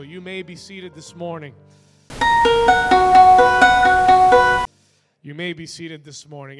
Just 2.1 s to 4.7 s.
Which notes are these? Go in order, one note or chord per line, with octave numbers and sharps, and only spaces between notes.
A#5
A#4
F#5
F#4
F#4
B4
F#5
F#4
F#4
B4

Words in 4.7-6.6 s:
You may be seated this morning.